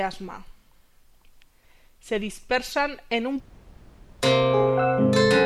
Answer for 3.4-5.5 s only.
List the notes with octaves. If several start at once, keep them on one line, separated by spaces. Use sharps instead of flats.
C3 A#3
G#4
F#5 E6
G#2 C3 G#3
A4 C5
F#2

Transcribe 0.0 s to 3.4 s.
asma. Se dispersan en un